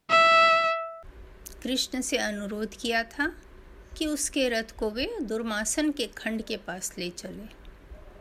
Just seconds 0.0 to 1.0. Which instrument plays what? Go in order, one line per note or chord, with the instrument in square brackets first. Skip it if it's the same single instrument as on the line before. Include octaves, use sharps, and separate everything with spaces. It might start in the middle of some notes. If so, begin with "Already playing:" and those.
[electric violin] E5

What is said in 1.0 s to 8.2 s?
कृष्ण से अनुरोध किया था कि उसके रथ को वे दुर्मासन के खंड के पास ले चले।